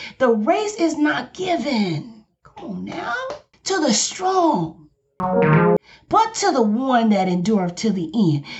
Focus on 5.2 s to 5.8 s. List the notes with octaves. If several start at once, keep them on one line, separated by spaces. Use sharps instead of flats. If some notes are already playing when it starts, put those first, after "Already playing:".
Already playing: F#3
A#3
D#3
F3 G#3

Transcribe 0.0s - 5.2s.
The race is not given now. To the strong.